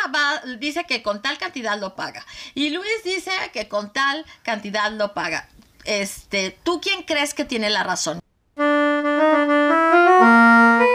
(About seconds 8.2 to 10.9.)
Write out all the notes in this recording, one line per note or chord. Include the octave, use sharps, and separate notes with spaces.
D4
D4
D#4
D4
D4
E4
F4
F#4
A#3 A#4
B4